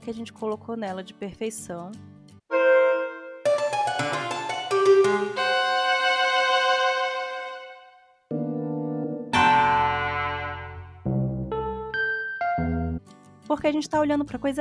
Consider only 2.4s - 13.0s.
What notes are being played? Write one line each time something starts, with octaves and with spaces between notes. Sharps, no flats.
E4 A#4 C5
D5
A5
G#5
F#5
D3
F4
A5
F#5
G4
G4
G#3
C5 F#5
D#3 A#3 B3 D4
F1 D3 B3 F#4 G5 A5 A#5 C6
C2
A4
G6
F5
E2